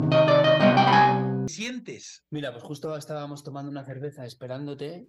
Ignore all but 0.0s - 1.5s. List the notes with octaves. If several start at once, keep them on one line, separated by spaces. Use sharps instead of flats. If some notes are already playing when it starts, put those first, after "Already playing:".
Already playing: C3 D#3 B3
D#5
D5
D#5
C3 G3 B3 D#5
G5
B5
G#5